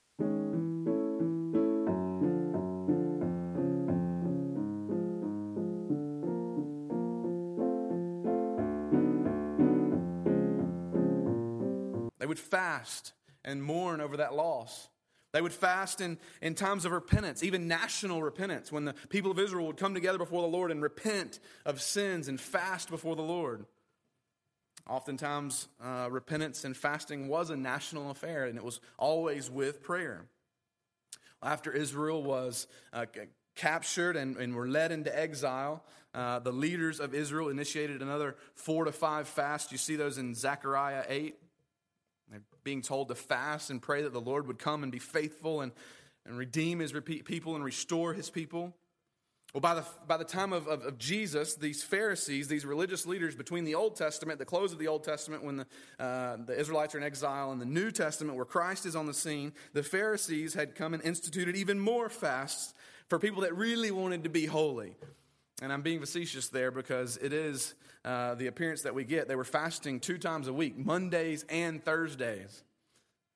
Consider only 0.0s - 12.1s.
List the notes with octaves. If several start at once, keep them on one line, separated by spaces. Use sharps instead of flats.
D#3 G#3 C#4
E3
A3 C#4 E4
E3
A3 C#4 E4
F#2
D3 F3
F#2
D3 F3
F2
C#3 F3
F2
C#3 F3
G#2
F3 G#3
G#2
F3 G#3
D3
F3 A#3
D3
F3 A#3
F3
A3 C4 F4
F3
A3 C4 F4
D2
D3 F#3 B3 D#4
D2
D3 F#3 B3 D#4
F2
C#3 F3 G#3 C4
F2
C#3 F3 G#3 C4
A#2
G3 C4
A#2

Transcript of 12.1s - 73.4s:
They would fast and mourn over that loss. They would fast in, in times of repentance, even national repentance, when the people of Israel would come together before the Lord and repent of sins and fast before the Lord. Oftentimes, uh, repentance and fasting was a national affair, and it was always with prayer. After Israel was uh, captured and, and, were led into exile, uh, the leaders of Israel initiated another four to five fasts. You see those in Zechariah 8. They're being told to fast and pray that the Lord would come and be faithful and, and redeem his people and restore his people. Well, by the, by the time of, of, of, Jesus, these Pharisees, these religious leaders between the Old Testament, the close of the Old Testament when the, uh, the Israelites are in exile, and the New Testament where Christ is on the scene, the Pharisees had come and instituted even more fasts for people that really wanted to be holy. And I'm being facetious there because it is uh, the appearance that we get. They were fasting two times a week, Mondays and Thursdays.